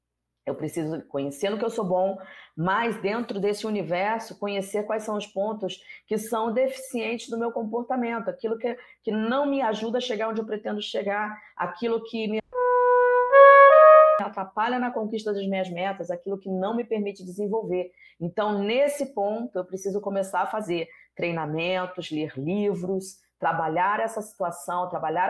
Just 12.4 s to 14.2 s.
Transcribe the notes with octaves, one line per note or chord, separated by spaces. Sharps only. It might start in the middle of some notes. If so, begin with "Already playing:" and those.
B4
C#5
D#5